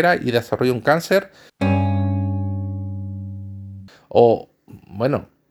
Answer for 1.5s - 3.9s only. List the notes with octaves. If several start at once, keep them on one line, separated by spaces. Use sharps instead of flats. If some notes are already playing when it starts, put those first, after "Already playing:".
G2 C#4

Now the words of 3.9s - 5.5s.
o bueno,